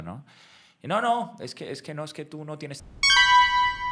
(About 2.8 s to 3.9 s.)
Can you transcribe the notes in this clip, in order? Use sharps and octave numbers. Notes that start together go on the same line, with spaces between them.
C#6
G6
B5